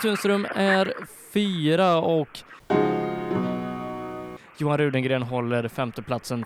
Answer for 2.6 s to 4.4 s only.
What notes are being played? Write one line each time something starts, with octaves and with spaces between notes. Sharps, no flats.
C#3 F3 G#3 D#4 F#4
B2 F#3